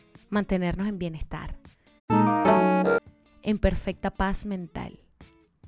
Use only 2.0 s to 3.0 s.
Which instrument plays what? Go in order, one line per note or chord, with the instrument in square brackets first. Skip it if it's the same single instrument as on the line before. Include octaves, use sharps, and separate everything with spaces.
[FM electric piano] A#2 G#3 [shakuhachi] D#4 [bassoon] A4
[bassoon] A#3 [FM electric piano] D6
[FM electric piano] G3 F#4 [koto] A3 A4 [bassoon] C#4
[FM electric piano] F#3 D#4
[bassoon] C#2 [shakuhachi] A#4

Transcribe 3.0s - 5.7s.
en perfecta paz mental